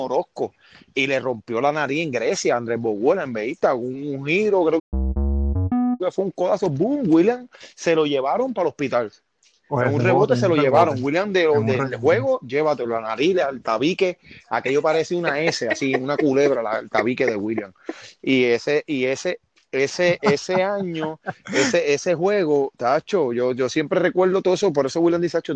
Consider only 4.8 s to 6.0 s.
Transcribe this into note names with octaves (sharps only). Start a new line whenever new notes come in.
C2
C#2
F#2
B3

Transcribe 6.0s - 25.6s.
que fue un codazo, boom, William, se lo llevaron para el hospital. Pues En un rebote se lo llevaron. William de, del rebote. juego, llévatelo. La nariz, al tabique, aquello parece una S, así, una culebra, la- el tabique de William. Y ese, y ese, ese, ese año, ese, ese juego, Tacho, yo, yo siempre recuerdo todo eso, por eso William dice, Tacho,